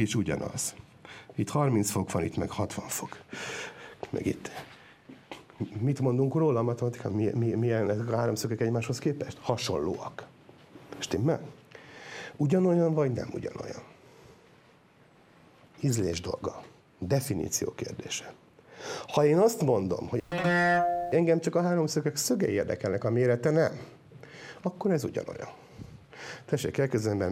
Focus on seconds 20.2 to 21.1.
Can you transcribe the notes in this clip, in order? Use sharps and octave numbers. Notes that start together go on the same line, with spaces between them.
F3
F#3
F3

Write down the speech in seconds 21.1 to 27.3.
engem csak a háromszögek szöge érdekelnek, a mérete nem, akkor ez ugyanolyan. Tessék, elkezdemben